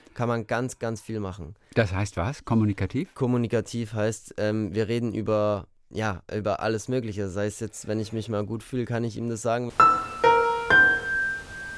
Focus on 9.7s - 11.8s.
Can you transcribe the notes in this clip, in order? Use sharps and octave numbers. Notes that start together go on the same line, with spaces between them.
E6
A#4
G6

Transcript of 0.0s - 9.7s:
kann man ganz, ganz viel machen. Das heißt was? Kommunikativ? Kommunikativ heißt, ähm, wir reden über ja, über alles Mögliche. Sei es jetzt, wenn ich mich mal gut fühle, kann ich ihm das sagen.